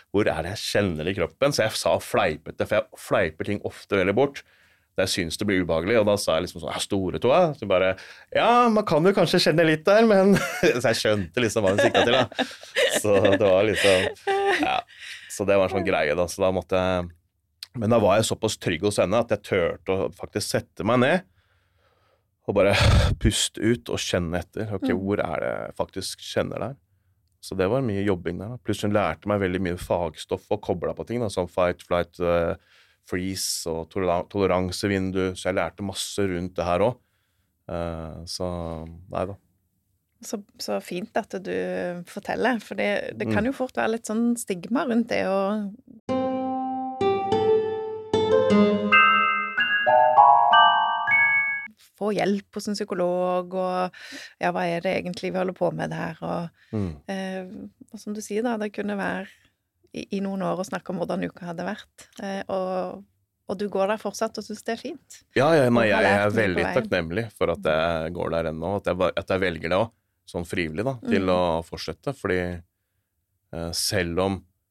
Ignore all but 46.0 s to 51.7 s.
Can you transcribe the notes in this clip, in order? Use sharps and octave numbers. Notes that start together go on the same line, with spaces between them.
C4
G4
A4
A4
C5
G#3
D#6 E6 G6 C7 E7 F7
F#6 G#6 F7
D#5 F#5 G5 A5
F5 G#5 A#5 B5 C#6
A5 A#5 D6 G6 F#7
G#6 C#7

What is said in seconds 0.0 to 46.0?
Hvor er det jeg kjenner det i kroppen? Så jeg sa fleipete, for jeg fleiper ting ofte veldig bort. Jeg syns det blir ubehagelig, og da sa jeg liksom sånn ja, Store tåa? Så bare Ja, man kan jo kanskje kjenne litt der, men Så jeg skjønte liksom hva hun sikta til, da. Så det var liksom Ja. Så det var en sånn greie, da. Så da måtte jeg Men da var jeg såpass trygg hos henne at jeg turte å faktisk sette meg ned og bare puste ut og kjenne etter. Ok, hvor er det jeg faktisk kjenner der? Så det var mye jobbing der. Pluss hun lærte meg veldig mye fagstoff og kobla på ting, da, som fight, flight, eh, freeze og toleransevindu. Så jeg lærte masse rundt det her òg. så nei da. Så, så fint at du forteller, for det, det kan jo fort være litt sånn stigma rundt det å